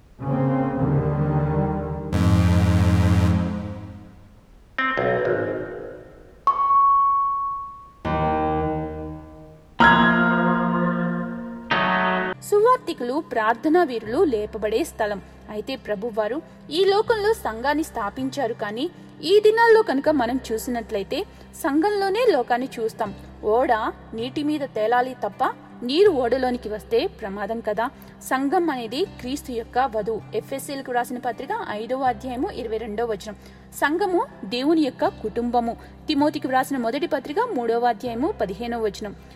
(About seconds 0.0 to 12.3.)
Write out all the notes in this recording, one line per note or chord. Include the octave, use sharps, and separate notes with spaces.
C#3 A#3 C4
D#2 D3 D#3 G3
F2 G#2
C4
B1
G#1
C#6
D#2
F3 A#3 A#5 F6 G#6
F#3 A3 D#4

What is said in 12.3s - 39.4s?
సువార్థికులు ప్రార్థనా వీరులు లేపబడే స్థలం. అయితే ప్రభువారు ఈ లోకంలో సంఘాన్ని స్థాపించారు కానీ ఈ దినాల్లో కనుక మనం చూసినట్లయితే సంఘంలోనే లోకాన్ని చూస్తాం. ఓడ నీటి మీద తేలాలి తప్ప నీరు ఓడలోనికి వస్తే ప్రమాదం కదా. సంఘం అనేది క్రీస్తు యొక్క వధువు ఎఫ్ఎస్సీలకు రాసిన పత్రిక ఐదవ అధ్యాయము ఇరవై రెండవ వచనం. సంఘము దేవుని యొక్క కుటుంబము. తిమోతికి వ్రాసిన మొదటి పత్రిక మూడవ అధ్యాయము పదిహేనవ వచనం.